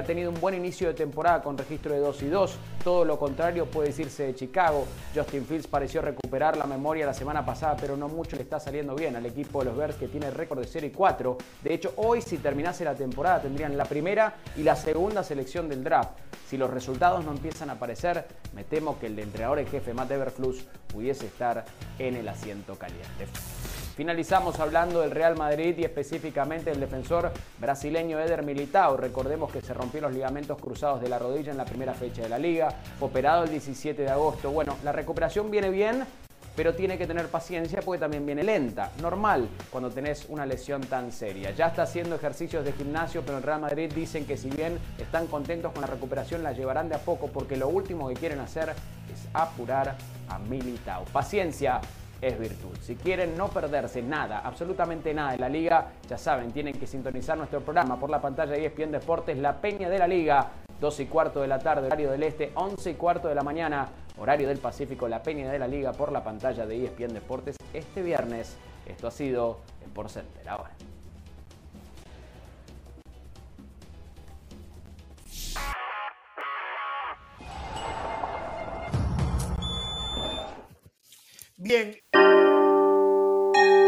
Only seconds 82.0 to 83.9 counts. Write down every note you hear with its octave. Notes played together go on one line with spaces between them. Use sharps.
G3 D4 F4 G4 D#5
G3 G4 G#5 A#6